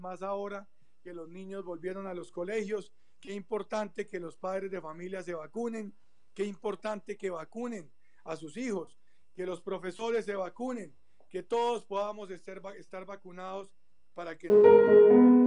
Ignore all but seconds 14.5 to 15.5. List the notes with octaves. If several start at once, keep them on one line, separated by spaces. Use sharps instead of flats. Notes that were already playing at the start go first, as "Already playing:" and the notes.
Already playing: G#3
A#4
G#3
B3